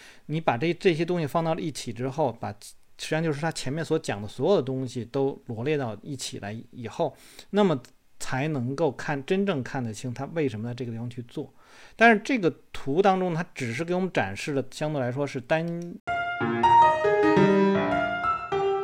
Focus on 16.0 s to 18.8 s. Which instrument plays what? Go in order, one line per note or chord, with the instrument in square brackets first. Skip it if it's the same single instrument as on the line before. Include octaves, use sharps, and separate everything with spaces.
[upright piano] F5
A#2
A#5
D#5
G#4
D#4
G3
A#1
F5
E6
G4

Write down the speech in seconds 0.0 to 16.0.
你把这这些东西放到一起之后，把实际上就是他前面所讲的所有的东西都罗列到一起来以后，那么才能够看真正看得清他为什么在这个地方去做。但是这个图当中，它只是给我们展示了相对来说是单